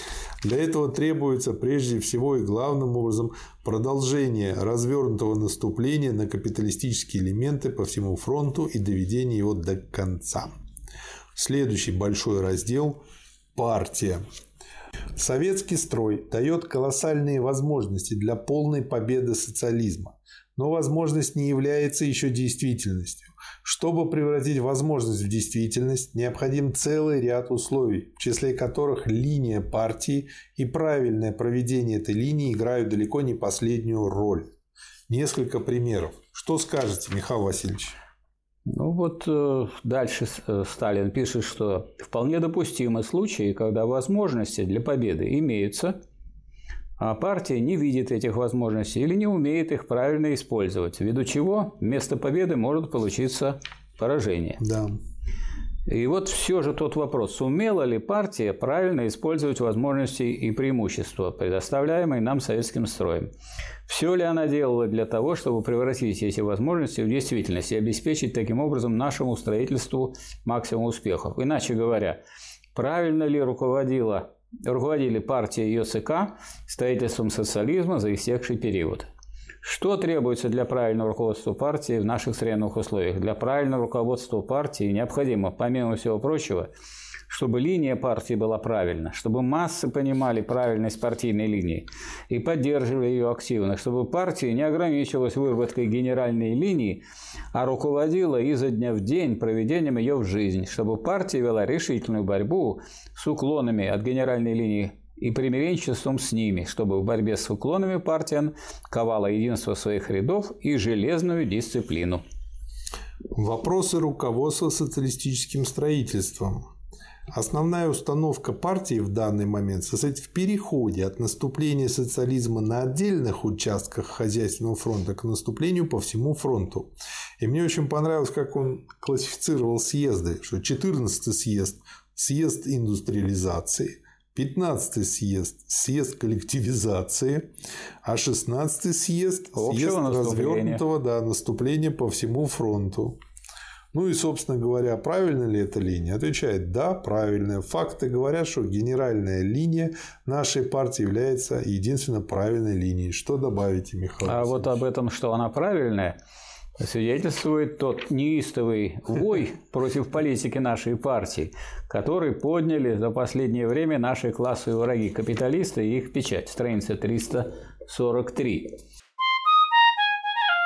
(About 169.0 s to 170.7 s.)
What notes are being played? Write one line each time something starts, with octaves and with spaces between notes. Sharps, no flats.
C6
D#6
A#5
G#5
G#5
A#5
G#5
F5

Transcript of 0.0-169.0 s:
Для этого требуется прежде всего и главным образом продолжение развернутого наступления на капиталистические элементы по всему фронту и доведение его до конца. Следующий большой раздел– партия. Советский строй дает колоссальные возможности для полной победы социализма, но возможность не является еще действительностью. Чтобы превратить возможность в действительность, необходим целый ряд условий, в числе которых линия партии и правильное проведение этой линии играют далеко не последнюю роль. Несколько примеров. Что скажете, Михаил Васильевич? Ну вот э, дальше э, Сталин пишет, что вполне допустимы случаи, когда возможности для победы имеются, а партия не видит этих возможностей или не умеет их правильно использовать, ввиду чего вместо победы может получиться поражение. Да. И вот все же тот вопрос, сумела ли партия правильно использовать возможности и преимущества, предоставляемые нам советским строем. Все ли она делала для того, чтобы превратить эти возможности в действительность и обеспечить таким образом нашему строительству максимум успехов. Иначе говоря, правильно ли руководила руководили партией ЦК строительством социализма за истекший период. Что требуется для правильного руководства партии в наших современных условиях? Для правильного руководства партии необходимо, помимо всего прочего, чтобы линия партии была правильна, чтобы массы понимали правильность партийной линии и поддерживали ее активно, чтобы партия не ограничивалась выработкой генеральной линии, а руководила изо дня в день проведением ее в жизнь, чтобы партия вела решительную борьбу с уклонами от генеральной линии и примиренчеством с ними, чтобы в борьбе с уклонами партия ковала единство своих рядов и железную дисциплину. Вопросы руководства социалистическим строительством. Основная установка партии в данный момент состоит в переходе от наступления социализма на отдельных участках хозяйственного фронта к наступлению по всему фронту. И мне очень понравилось, как он классифицировал съезды, что 14 съезд– съезд индустриализации, 15 съезд– съезд коллективизации, а 16 съезд– съезд развернутого да, наступления по всему фронту. Ну и, собственно говоря, правильно ли эта линия? Отвечает да, правильная. Факты говорят, что генеральная линия нашей партии является единственно правильной линией. Что добавите, Михаил? А вот об этом, что она правильная, свидетельствует тот неистовый вой против политики нашей партии, который подняли за последнее время наши классовые враги капиталисты и их печать. Страница 343.